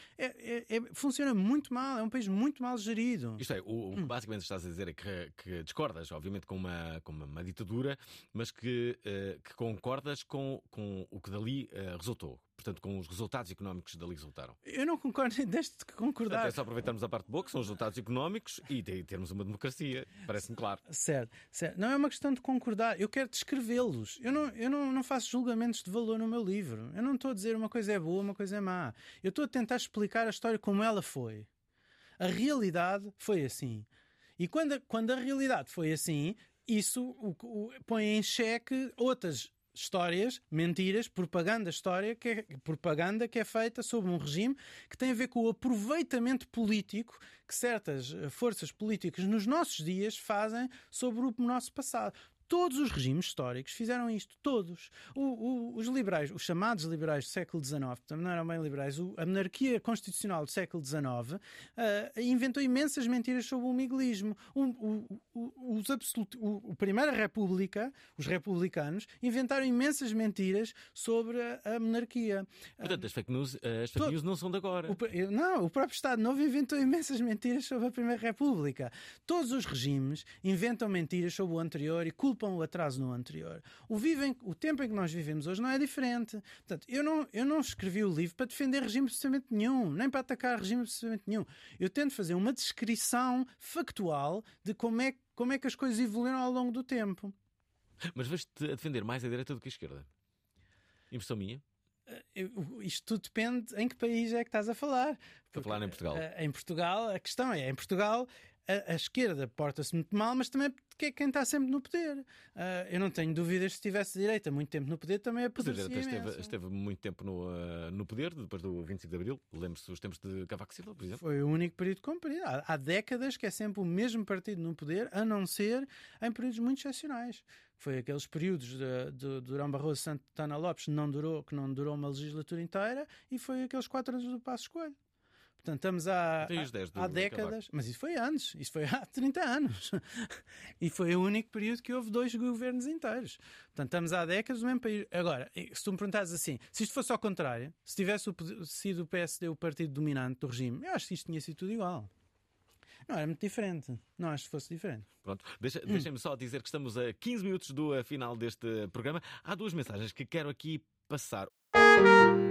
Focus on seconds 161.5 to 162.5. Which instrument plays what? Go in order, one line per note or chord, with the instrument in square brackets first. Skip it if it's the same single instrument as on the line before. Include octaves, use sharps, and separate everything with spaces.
[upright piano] A#3 [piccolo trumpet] G#4
[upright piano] G3
[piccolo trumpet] A#4
[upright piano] A#2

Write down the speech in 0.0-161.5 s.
É, é- é- funciona muito mal, é um país muito mal gerido. Isto é, o, o que basicamente estás a dizer é que, que discordas, obviamente, com uma, com uma, uma ditadura, mas que, eh, que concordas com, com o que dali eh, resultou. Portanto, com os resultados económicos que dali resultaram. Eu não concordo, deixe de concordar. Portanto, é só aproveitarmos a parte boa, que são os resultados económicos, e de- termos uma democracia. Parece-me claro. Certo, certo. Não é uma questão de concordar, eu quero descrevê-los. Eu, não, eu não, não faço julgamentos de valor no meu livro. Eu não estou a dizer uma coisa é boa, uma coisa é má. Eu estou a tentar explicar a história como ela foi. A realidade foi assim. E quando a, quando a realidade foi assim, isso o- o- põe em xeque outras histórias, mentiras, propaganda história, que é, propaganda que é feita sobre um regime que tem a ver com o aproveitamento político que certas eh, forças políticas nos nossos dias fazem sobre o nosso passado. Todos os regimes históricos fizeram isto, todos. O- o- os liberais, os chamados liberais do século XIX, também não eram bem liberais, o- a monarquia constitucional do século XIX ah, inventou imensas mentiras sobre o miguelismo. Os absolut, o, o Primeira República, os republicanos, inventaram imensas mentiras sobre a, a monarquia. Portanto, as fake news, eh, as fake news não são de agora. Não, o próprio Estado Novo inventou imensas mentiras sobre a Primeira República. Todos os regimes inventam mentiras sobre o anterior e culpam o atraso no anterior. O, vivem, o tempo em que nós vivemos hoje não é diferente. Portanto, eu não, eu não escrevi o livro para defender regime absolutamente nenhum, nem para atacar regime absolutamente nenhum. Eu tento fazer uma descrição factual de como é, como é que as coisas evoluíram ao longo do tempo. Mas vais-te a defender mais a direita do que a esquerda. Impressão minha. Eu- Isto tudo depende em que país é que estás a falar. Estou a falar em Portugal. Eh, Em Portugal, a questão é, em Portugal, a, a esquerda porta-se muito mal, mas também porque é quem está sempre no poder. Ah, eu não tenho dúvidas que se tivesse direita muito tempo no poder, também é direita esteve, esteve muito tempo no, eh, no poder, depois do 25 de Abril. Lembre-se dos tempos de Cavaco Silva, por exemplo. Foi o único período comprido. Há, há décadas que é sempre o mesmo partido no poder, a não ser em períodos muito excepcionais. Foi aqueles períodos de, de Durão Barroso Santana Lopes que não, durou, que não durou uma legislatura inteira e foi aqueles quatro anos do Passo Escolho. Portanto, estamos há, Tem os 10 do há décadas, mas isso foi antes, isso foi há 30 anos. e foi o único período que houve dois governos inteiros. Portanto, estamos há décadas no mesmo país. Agora, se tu me perguntares assim, se isto fosse ao contrário, se tivesse o- sido o PSD o partido dominante do regime, eu acho que isto tinha sido tudo igual. Não era muito diferente. Não acho que fosse diferente. Pronto, Deixa, deixem-me só dizer que estamos a 15 minutos do eh, final deste programa. Há duas mensagens que quero aqui passar.